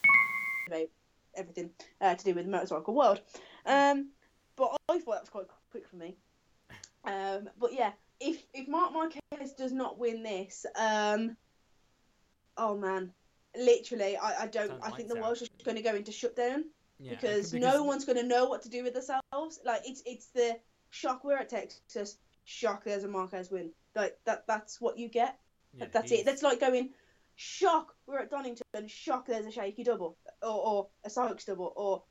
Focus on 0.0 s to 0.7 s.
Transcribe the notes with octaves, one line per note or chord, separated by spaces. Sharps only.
C#7
C#6
C7